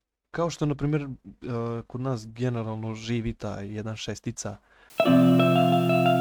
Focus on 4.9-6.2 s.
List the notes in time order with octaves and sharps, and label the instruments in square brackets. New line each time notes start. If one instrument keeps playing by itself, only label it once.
[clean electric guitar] E5
C3 F3 C4 F4 D5
E5
F5
F5
E5
F5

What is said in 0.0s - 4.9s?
kao što na primjer uh, kod nas generalno živi ta 1.6